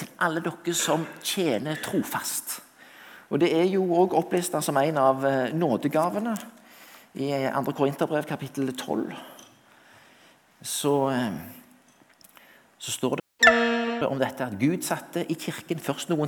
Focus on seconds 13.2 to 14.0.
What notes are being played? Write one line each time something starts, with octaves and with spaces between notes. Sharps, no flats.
A#3 E5 A6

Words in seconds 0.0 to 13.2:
til alle dere som tjener trofast. Og Det er jo òg opplista som en av eh, nådegavene i 2. Korinterbrev kapittel 12. Så, eh, så, står